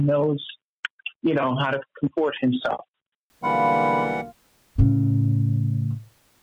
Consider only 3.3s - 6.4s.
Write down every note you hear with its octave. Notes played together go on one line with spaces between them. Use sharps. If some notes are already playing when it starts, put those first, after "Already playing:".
B1 D3 E3 G3 A#3 F4 F#5 B5
A2 C#3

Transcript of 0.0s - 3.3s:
knows, you know, how to comport himself